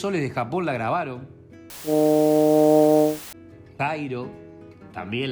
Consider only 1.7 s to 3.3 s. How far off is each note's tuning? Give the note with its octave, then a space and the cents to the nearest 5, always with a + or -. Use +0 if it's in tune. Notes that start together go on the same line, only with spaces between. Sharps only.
D#3 -35